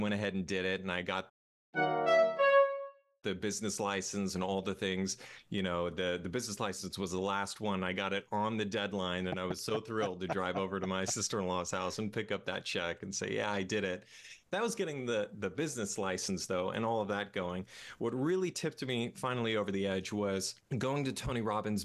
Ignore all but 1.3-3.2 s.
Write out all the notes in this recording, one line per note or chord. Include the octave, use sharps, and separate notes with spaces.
D#3 F#3 A#3 F#5
E5
C#5